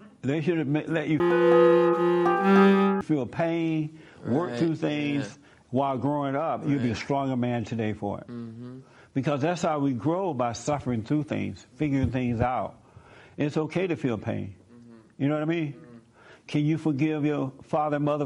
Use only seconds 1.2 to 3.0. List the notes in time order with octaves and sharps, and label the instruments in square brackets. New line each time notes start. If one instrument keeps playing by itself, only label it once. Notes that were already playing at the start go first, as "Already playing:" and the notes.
Already playing: [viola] F3 [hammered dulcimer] G#4
[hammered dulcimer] B4
G#4
[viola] F3
[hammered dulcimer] G4
[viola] G3
[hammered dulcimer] G#4